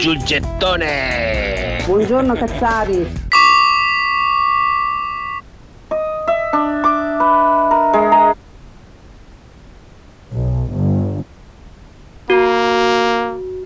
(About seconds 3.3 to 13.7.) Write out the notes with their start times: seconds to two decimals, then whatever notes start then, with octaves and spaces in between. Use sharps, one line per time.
3.32 C#6 D6 B6
5.91 D#5
6.28 E5
6.53 D4
6.84 D6
7.20 B4
7.71 A#4
7.93 G#3
8.12 A#5
10.32 B1
10.71 G1
12.30 A#3 F#4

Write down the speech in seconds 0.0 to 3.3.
Giù, giù, gettone! Buongiorno Cazzari.